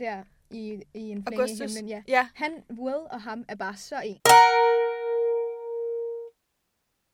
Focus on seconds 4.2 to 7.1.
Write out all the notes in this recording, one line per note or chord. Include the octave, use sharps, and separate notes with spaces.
A#4 F#5